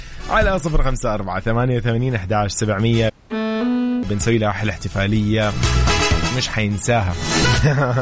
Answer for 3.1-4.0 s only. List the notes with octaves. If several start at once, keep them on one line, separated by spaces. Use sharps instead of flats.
A3
B3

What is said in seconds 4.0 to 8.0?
بنسوي لها أحلى احتفالية. مش حينساها.